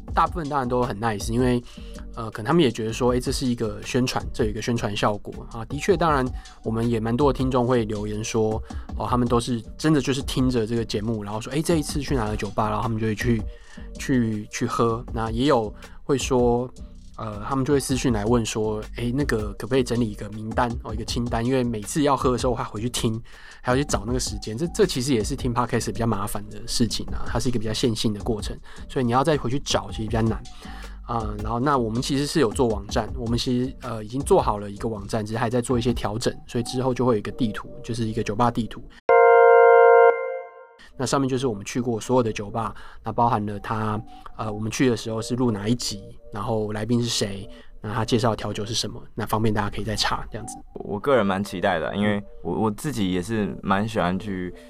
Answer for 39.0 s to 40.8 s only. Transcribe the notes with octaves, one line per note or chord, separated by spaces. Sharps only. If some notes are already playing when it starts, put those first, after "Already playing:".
A#4 C5 F5